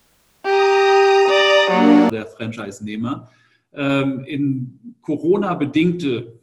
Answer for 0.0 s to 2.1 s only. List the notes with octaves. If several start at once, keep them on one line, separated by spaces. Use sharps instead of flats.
G4 A#5 D#6
D5
F#3 A#3 D4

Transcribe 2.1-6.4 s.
der Franchise-Nehmer, ähm, in Corona-bedingte